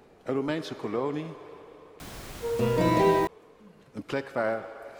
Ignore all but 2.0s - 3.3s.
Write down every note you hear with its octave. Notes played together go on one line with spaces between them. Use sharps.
A#4
B2 A#4
F3 D#4 E4
E3 G4 D#5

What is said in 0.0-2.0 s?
Een Romeinse kolonie,